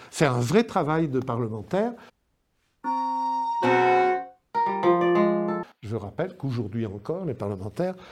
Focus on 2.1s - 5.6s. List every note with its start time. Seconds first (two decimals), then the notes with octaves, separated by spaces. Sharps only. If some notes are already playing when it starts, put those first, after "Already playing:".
2.84 C4 A#5
3.63 F#2 B2 B3 C4 F#4 G#4 C5 F#5
4.55 A#4
4.66 G3
4.83 F3
5.01 D5
5.15 G#3
5.48 A4